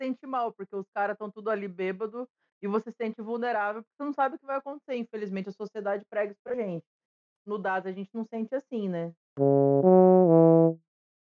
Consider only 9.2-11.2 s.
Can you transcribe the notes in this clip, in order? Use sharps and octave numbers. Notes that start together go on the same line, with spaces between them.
C#3
F#3
E3